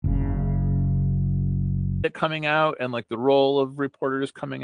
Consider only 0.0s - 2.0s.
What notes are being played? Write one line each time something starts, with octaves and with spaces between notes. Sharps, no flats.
F#1 C#3